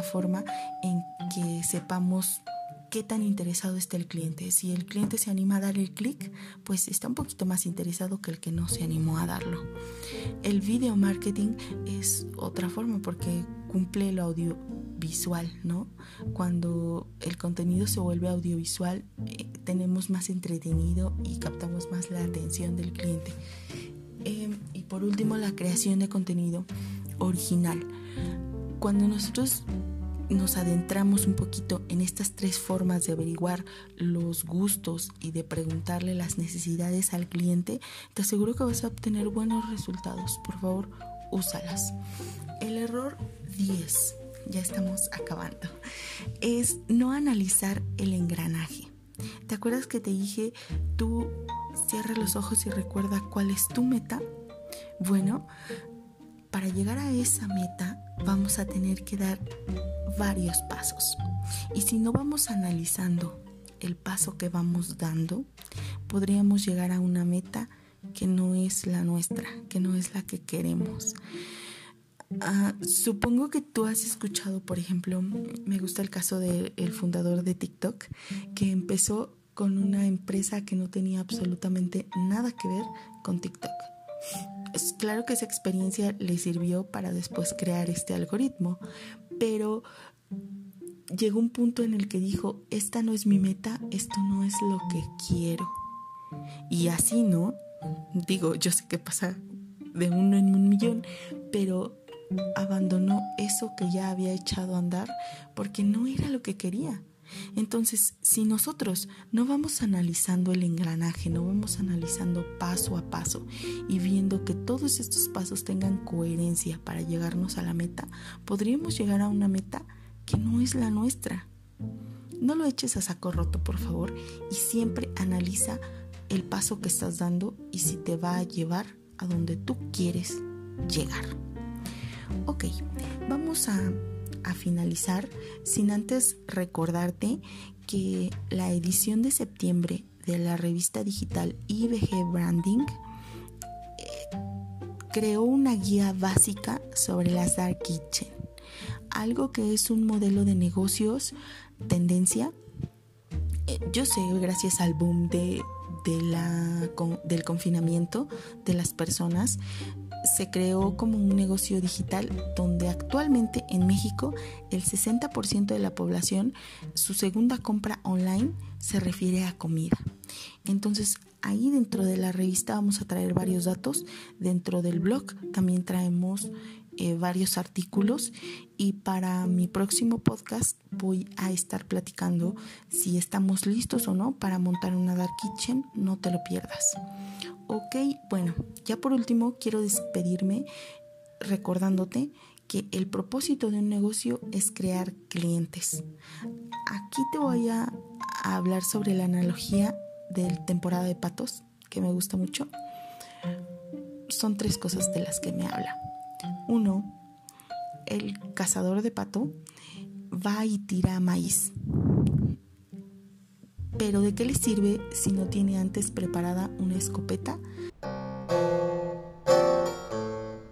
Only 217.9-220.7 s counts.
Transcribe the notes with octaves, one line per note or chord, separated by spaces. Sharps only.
C2
B2 E3 F3
D#2 F3 C4 F#4 G4 D5
A#4
A2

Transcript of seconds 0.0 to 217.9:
forma en que sepamos qué tan interesado está el cliente. Si el cliente se anima a dar el clic, pues está un poquito más interesado que el que no se animó a darlo. El video marketing es otra forma porque cumple el audio visual, ¿no? Cuando el contenido se vuelve audiovisual, eh, tenemos más entretenido y captamos más la atención del cliente. Em, y por último, la creación de contenido original. Cuando nosotros nos adentramos un poquito en estas tres formas de averiguar los gustos y de preguntarle las necesidades al cliente, te aseguro que vas a obtener buenos resultados. Por favor, úsalas. El error 10 ya estamos acabando, es no analizar el engranaje. ¿Te acuerdas que te dije, tú cierra los ojos y recuerda cuál es tu meta? Bueno, para llegar a esa meta vamos a tener que dar varios pasos. Y si no vamos analizando el paso que vamos dando, podríamos llegar a una meta que no es la nuestra, que no es la que queremos. Ah, supongo que tú has escuchado, por ejemplo, me gusta el caso del fundador de TikTok, que empezó con una empresa que no tenía absolutamente nada que ver con TikTok. Claro que esa experiencia le sirvió para después crear este algoritmo, pero llegó un punto en el que dijo, esta no es mi meta, esto no es lo que quiero. Y así, ¿no? Digo, yo sé que pasa de uno en un millón, pero abandonó eso que ya había echado a andar porque no era lo que quería. Entonces, si nosotros no vamos analizando el engranaje, no vamos analizando paso a paso y viendo que todos estos pasos tengan coherencia para llegarnos a la meta, podríamos llegar a una meta que no es la nuestra. No lo eches a saco roto, por favor, y siempre analiza el paso que estás dando y si te va a llevar a donde tú quieres llegar. Ok, vamos a, finalizar sin antes recordarte que la edición de septiembre de la revista digital IBG Branding eh, creó una guía básica sobre las Dark Kitchen. algo que es un modelo de negocios, tendencia. Eh, yo sé, gracias al boom de, del confinamiento de las personas, se creó como un negocio digital donde actualmente en México el 60% de la población su segunda compra online se refiere a comida. Entonces ahí dentro de la revista vamos a traer varios datos, dentro del blog también traemos eh, varios artículos y para mi próximo podcast voy a estar platicando si estamos listos o no para montar una dark kitchen, no te lo pierdas. Ok, bueno, ya por último quiero despedirme recordándote que el propósito de un negocio es crear clientes. Aquí te voy a, hablar sobre la analogía del temporada de patos, que me gusta mucho. Son tres cosas de las que me habla. Uno, el cazador de pato va y tira maíz pero ¿de qué le sirve si no tiene antes preparada una escopeta